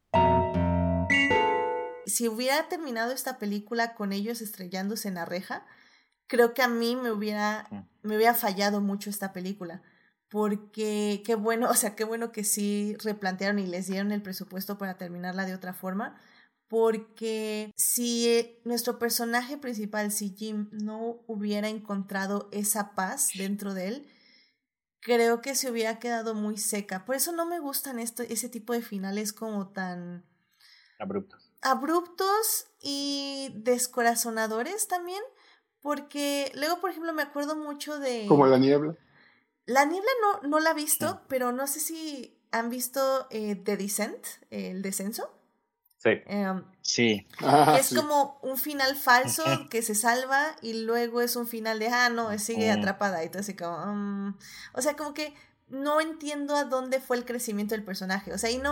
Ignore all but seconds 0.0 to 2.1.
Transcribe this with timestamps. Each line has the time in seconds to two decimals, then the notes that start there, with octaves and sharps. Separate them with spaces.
0.14 F2 B2 E5 A#5
0.54 F2
1.10 C#4 B6 C#7 F7
1.30 F4 G#4 A4 B4